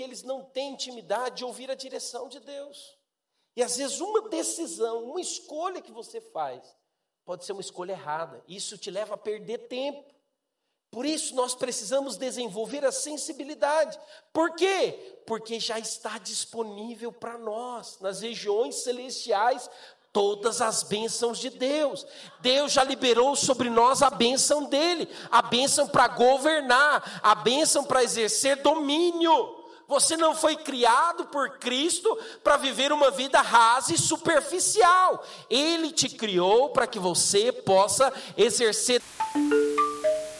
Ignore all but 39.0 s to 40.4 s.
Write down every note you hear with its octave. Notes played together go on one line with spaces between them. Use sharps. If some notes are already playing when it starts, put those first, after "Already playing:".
A5
D4
A4
D6
D#5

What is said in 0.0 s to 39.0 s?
eles não têm intimidade de ouvir a direção de Deus. E às vezes uma decisão, uma escolha que você faz, pode ser uma escolha errada. Isso te leva a perder tempo. Por isso nós precisamos desenvolver a sensibilidade. Por quê? Porque já está disponível para nós, nas regiões celestiais, todas as bênçãos de Deus. Deus já liberou sobre nós a bênção dele, a bênção para governar, a bênção para exercer domínio. Você não foi criado por Cristo para viver uma vida rasa e superficial. Ele te criou para que você possa exercer